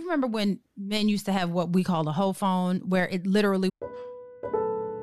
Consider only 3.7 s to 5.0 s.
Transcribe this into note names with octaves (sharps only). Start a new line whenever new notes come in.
B4
B4
A4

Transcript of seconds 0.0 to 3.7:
remember when men used to have what we call a hoe phone, where it literally